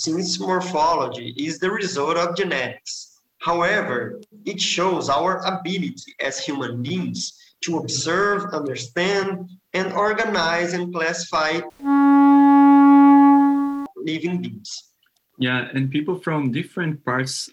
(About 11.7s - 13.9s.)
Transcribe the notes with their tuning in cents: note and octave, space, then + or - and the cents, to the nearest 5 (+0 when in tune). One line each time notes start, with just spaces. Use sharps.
C#4 +25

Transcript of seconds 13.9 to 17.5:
living beings. Yeah, and people from different parts